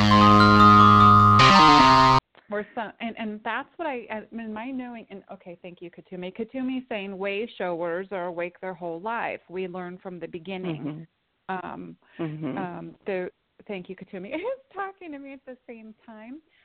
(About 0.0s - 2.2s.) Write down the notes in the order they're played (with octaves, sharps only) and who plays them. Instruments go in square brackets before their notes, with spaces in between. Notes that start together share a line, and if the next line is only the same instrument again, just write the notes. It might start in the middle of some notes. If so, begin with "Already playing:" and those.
Already playing: [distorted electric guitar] G#2
[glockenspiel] C6
D#6
F6
D#6
D6
D#6
D#6
[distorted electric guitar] C3 [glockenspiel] C6
[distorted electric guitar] G3
[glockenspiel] A#5
[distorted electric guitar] D#3 [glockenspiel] C6
[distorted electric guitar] D3
[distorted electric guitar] C3 [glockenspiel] A#5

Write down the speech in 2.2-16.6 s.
or some and and that's what i in my knowing and okay thank you Kuthumi Kuthumi saying way showers are awake their whole life we learn from the beginning mm-hmm. um mm-hmm. um the thank you Kuthumi is talking to me at the same time